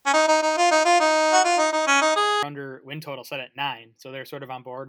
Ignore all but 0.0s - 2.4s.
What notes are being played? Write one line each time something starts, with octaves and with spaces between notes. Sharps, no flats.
C#4
D#4
D#4
D#4
F4
D#4
F4
D#4
F#4
F4
D#4
D#4
C#4
D#4
G#4